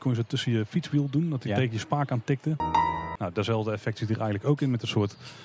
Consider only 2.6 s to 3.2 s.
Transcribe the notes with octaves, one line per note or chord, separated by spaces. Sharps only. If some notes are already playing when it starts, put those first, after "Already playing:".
Already playing: E2 D#3 A#5
A#5
B5